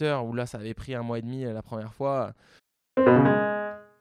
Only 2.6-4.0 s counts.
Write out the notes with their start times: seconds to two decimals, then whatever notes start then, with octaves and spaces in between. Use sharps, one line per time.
2.97 C4
3.06 B2
3.16 C#3
3.25 G#3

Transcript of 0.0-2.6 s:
heures, ou là, ça avait pris un mois et demi euh, la première fois.